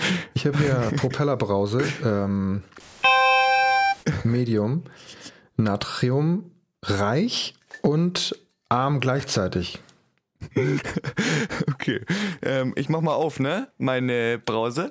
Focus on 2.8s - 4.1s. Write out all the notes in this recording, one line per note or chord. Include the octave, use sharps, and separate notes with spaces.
C5 G5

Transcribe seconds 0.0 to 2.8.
Ich habe hier Propellerbrause, ähm,